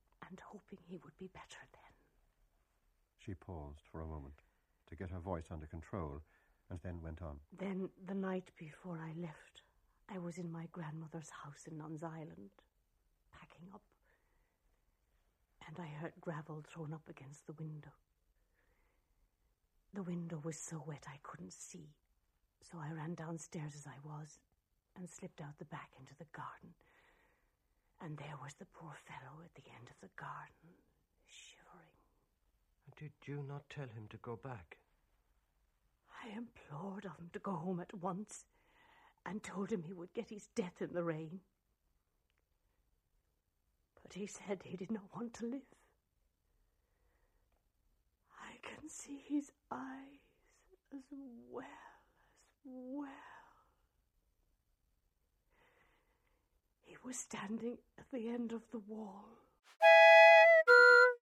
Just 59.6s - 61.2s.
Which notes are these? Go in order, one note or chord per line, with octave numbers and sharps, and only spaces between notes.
E5 G#5
B4 F6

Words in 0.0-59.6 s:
and hoping he would be better then. She paused for a moment to get her voice under control and then went on. Then, the night before I left, I was in my grandmother's house in Nuns Island, packing up, and I heard gravel thrown up against the window. The window was so wet I couldn't see, so I ran downstairs as I was and slipped out the back into the garden. And there was the poor fellow at the end of the garden, shivering. Did you not tell him to go back? I implored of him to go home at once and told him he would get his death in the rain. But he said he did not want to live. I can see his eyes as well as well. He was standing at the end of the wall